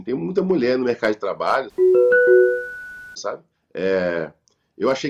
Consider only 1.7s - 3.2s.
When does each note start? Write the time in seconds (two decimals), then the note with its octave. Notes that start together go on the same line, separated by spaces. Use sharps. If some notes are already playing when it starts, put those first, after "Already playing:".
1.78 F#4
1.94 B4
2.11 B4 F#6
2.27 F#4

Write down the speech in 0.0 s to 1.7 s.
tem muita mulher no mercado de trabalho,